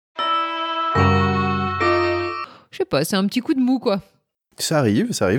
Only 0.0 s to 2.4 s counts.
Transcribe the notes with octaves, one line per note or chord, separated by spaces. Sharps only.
E4 D5 A#5 E6
F#2 C#3 G3 F#4 A#4 C#6 A#6
D#4 F4 A4 D6 A#6 D7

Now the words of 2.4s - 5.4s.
je sais pas, c'est un petit coup de mou quoi. Ça arrive, ça arrive.